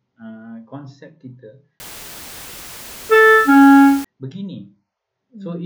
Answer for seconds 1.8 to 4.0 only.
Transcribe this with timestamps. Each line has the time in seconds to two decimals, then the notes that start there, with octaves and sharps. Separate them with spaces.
3.11 A4
3.48 C#4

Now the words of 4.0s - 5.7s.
begini. So Hmm.